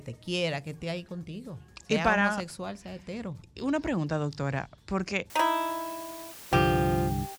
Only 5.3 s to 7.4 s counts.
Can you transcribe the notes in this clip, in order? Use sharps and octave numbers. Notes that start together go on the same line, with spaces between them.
D#4 E4
C2 G2 D3 F3 G4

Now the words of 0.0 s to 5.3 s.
te quiera, que esté ahí contigo. Y Sea para- homosexual, sea hetero. Una pregunta, doctora, porque